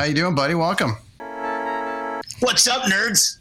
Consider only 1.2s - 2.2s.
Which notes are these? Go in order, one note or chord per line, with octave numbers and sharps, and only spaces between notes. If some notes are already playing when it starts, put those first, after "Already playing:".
Already playing: A#3 C#4 E4 A4
A5
A#5
A5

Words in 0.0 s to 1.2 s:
How you doing, buddy? Welcome.